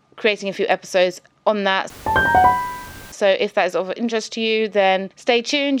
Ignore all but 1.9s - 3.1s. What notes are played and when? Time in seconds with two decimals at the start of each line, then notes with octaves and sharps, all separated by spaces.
2.06 A5
2.16 G6
2.25 A#5
2.35 F#5
2.44 B5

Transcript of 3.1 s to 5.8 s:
So if that is of interest to you, then stay tuned.